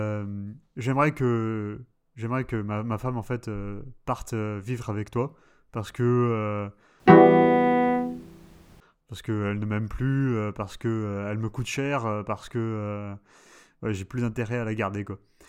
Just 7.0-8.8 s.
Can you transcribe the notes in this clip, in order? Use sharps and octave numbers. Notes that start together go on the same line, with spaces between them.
E3 G3 B3 F#4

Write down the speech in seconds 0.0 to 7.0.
j'aimerais que j'aimerais que ma, ma, femme en fait parte vivre avec toi. Parce que